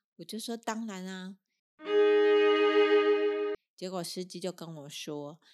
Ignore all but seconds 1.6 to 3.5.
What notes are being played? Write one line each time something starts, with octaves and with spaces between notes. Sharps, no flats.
D#4 G#4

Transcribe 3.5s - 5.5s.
结果司机就跟我说，